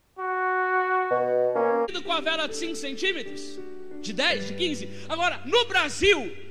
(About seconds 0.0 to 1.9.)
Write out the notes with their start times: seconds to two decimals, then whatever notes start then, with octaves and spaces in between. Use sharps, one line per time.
0.19 F#4
1.11 B2
1.55 A#3 C#4